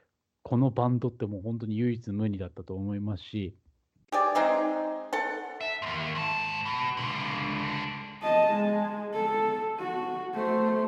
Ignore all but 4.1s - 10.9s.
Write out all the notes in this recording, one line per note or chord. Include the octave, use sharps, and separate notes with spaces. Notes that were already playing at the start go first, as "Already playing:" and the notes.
G4 G#4 D5
G#3 C4 D#4 G#4
A4 F#5 A5
E5
D#2 G#2
G#2 A5
B2
C#2 D3
D#5 A5
G#3
A4
F#4
A3 C5